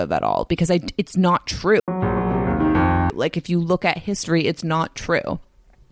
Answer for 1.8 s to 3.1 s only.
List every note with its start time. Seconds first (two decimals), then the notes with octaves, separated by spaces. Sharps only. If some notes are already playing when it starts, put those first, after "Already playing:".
1.88 F#3
2.02 A#1
2.17 F#3
2.31 C3
2.46 D#2
2.60 D#3
2.75 F2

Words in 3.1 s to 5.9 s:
Like if you look at history, it's not true